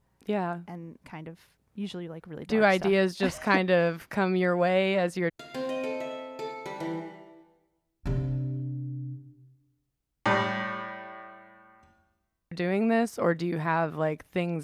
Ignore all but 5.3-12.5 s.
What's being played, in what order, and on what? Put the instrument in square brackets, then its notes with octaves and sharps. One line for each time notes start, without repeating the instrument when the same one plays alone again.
[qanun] F5
C4
D#5
A4
E5
A4
G3
E3
[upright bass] C3 D4
[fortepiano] A2 G3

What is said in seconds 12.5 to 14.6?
doing this or do you have like things